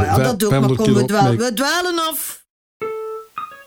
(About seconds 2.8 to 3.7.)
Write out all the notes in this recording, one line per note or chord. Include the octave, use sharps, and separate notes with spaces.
A4
D#6
C#5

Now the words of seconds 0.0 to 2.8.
ja, dat ik, maar 500 kom, dwalen, we dwalen af.